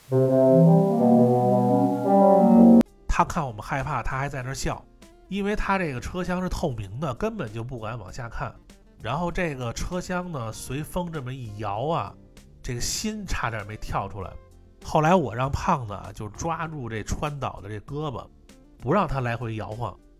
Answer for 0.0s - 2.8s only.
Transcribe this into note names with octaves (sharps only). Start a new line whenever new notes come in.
C3
C3
E3
G3
A#3
B2
B2
G3
B2
C#4
C#4
G3
F#3
A#3
C2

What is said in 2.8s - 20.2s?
他看我们害怕，他还在那笑，因为他这个车厢是透明的，根本就不敢往下看。然后这个车厢呢，随风这么一摇啊，这个心差点没跳出来。后来我让胖子啊，就抓住这川岛的这胳膊，不让他来回摇晃。